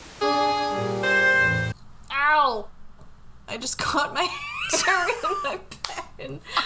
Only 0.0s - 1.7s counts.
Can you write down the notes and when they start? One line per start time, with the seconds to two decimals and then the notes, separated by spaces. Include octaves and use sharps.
0.21 D4 G#4
0.71 A#2 G3
1.03 C5
1.38 A1 E2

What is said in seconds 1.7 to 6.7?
ow! I just caught my hair in my pen.